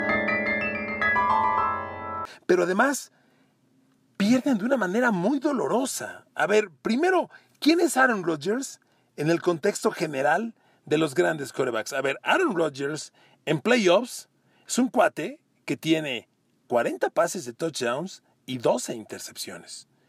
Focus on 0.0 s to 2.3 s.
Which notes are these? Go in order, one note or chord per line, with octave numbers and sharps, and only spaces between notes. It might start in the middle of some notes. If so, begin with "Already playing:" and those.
Already playing: A2 G#3 D4 G#6 B6
A6 C7
B6 D7
A6 C7
E7
D7
C7
G#6 B6
B5 D6
A5 C6
B5 D6
C6 E6